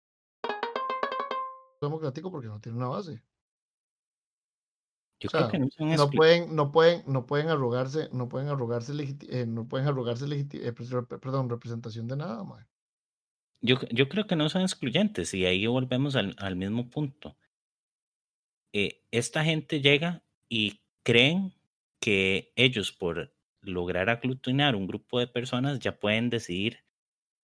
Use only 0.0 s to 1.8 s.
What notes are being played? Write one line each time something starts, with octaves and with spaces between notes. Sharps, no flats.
A#4
G#4
A#4
C5
C5
C#5
C5
C#5
C5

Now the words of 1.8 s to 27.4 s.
democrático porque no tiene una base. Yo O sea, creo que no son no pueden, no pueden, no pueden arrogarse, no pueden arrogarse, eh, no pueden arrogarse eh, pues, perdón, representación de nada, mae. Yo, yo creo que no son excluyentes y ahí volvemos al, al mismo punto. Eh, esta gente llega y creen que ellos por lograr aglutinar un grupo de personas ya pueden decidir,